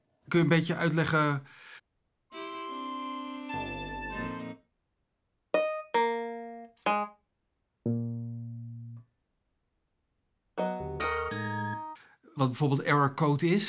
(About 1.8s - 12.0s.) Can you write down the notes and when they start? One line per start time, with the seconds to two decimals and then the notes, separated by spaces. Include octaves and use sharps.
2.33 E4 G4 C6
2.69 C4 D4
3.49 G1 A5
4.10 F2 A#2 D#4 C5
5.54 D#5
5.94 A#3
6.86 G#3
7.86 A#2
10.58 F#3 B3 D#5
10.80 D#2 D3 G4
11.00 D#2 A4 A#4 D#5 F#5 G5 C#6 F6
11.31 A2 G#3 D#4 G#6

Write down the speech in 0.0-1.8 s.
Kun je een beetje uitleggen